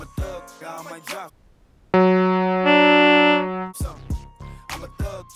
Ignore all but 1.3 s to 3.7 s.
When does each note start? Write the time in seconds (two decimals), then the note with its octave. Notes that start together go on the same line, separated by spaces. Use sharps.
1.94 F#3
2.65 D4